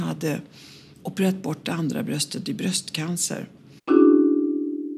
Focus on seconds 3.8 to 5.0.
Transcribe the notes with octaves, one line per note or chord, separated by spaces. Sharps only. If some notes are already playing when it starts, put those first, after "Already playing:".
C#4 D4 E4 F#4 G#4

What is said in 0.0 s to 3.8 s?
hade opererat bort det andra bröstet i bröstcancer.